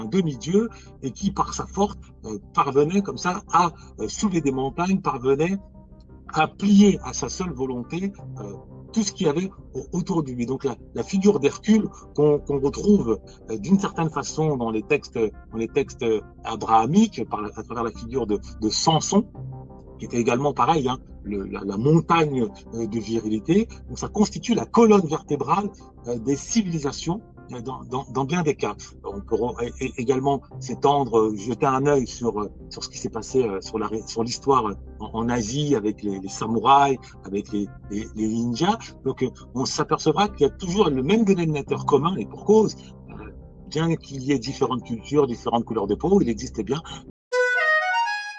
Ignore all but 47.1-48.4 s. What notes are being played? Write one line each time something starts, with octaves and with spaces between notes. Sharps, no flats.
B4
F5
D#5
F#5
A#5
G#5